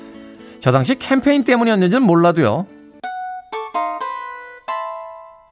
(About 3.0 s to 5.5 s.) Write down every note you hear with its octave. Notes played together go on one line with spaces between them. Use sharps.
F#5
A4 C#6 D6
D#4 F5 C6
B4 C5
E5 A5 B5 C6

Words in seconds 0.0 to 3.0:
저 당시 캠페인 때문이었는지는 몰라도요.